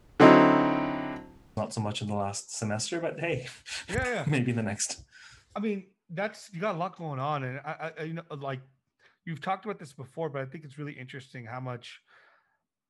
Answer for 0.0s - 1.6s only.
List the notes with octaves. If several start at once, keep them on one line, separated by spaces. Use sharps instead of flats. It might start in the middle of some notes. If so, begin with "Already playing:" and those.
D3 F#3 C4 D#4 E4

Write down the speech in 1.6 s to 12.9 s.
Not so much in the last semester, but hey, yeah, yeah. maybe the next. I mean, that's you got a lot going on, and I, I, you know, like you've talked about this before, but I think it's really interesting how much